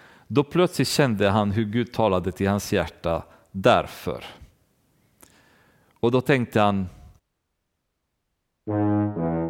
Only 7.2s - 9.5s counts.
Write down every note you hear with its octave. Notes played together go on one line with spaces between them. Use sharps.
G#2
E2